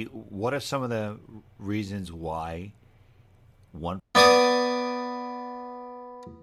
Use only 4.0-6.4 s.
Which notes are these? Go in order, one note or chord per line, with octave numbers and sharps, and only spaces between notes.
B3 D5 G#5 D6 D#6